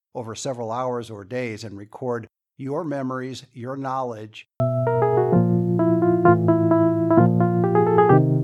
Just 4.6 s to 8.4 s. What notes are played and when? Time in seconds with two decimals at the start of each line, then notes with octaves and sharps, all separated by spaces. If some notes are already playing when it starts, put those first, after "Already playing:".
Already playing: B2 E5
4.87 A#4
5.02 G#4
5.17 F#4
5.32 A#2 F3 F4
5.79 E4
6.02 F4
6.25 A2 E3 F4
6.48 E4
6.71 E4
7.11 E4
7.17 A#2 F3 F4
7.41 F4
7.64 G4
7.75 G#4
7.87 A4
7.98 G#4
8.09 C3 D#3 G4